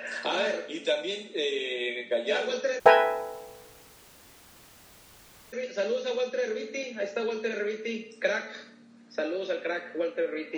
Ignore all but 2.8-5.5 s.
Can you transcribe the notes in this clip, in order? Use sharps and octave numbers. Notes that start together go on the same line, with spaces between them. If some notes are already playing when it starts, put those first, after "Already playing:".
A4 B4 E5 G5 G#5 A#5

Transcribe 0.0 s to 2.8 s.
A ver, y también eh, Gallardo.